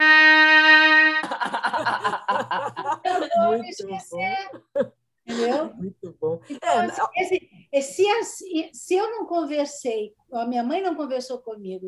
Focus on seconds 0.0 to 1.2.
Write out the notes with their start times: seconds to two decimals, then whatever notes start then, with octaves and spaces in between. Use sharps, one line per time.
0.01 D#4